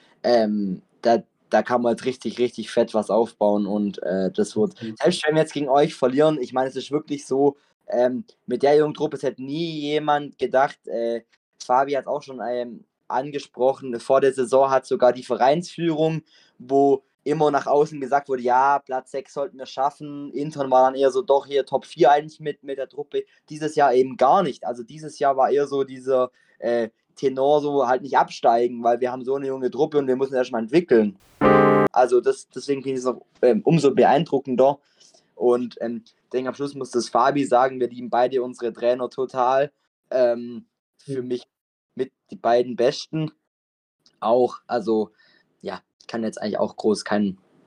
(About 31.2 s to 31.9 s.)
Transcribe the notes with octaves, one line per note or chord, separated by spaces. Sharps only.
D3 G#3 C4 G4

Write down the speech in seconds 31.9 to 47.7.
Also das, deswegen finde ich es noch ähm, umso beeindruckender. Und ähm, denke, am Schluss muss das Fabi sagen, wir lieben beide unsere Trainer total. Ähm, für mich mit die beiden besten auch. Also ja, kann jetzt eigentlich auch groß keinen